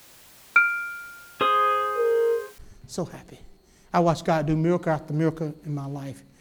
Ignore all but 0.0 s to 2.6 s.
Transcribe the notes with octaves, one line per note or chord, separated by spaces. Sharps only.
F6 D7
G#4 C5 D#6
A#4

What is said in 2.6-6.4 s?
So happy. I watched God do miracle after miracle in my life